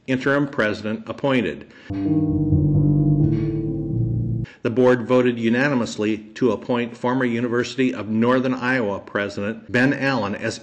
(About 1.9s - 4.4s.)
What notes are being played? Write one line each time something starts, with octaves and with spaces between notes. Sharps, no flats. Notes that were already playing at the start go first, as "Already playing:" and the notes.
Already playing: G2
D#3
G1
G1
G2
D#3
A2
A3
C4
A#1
A2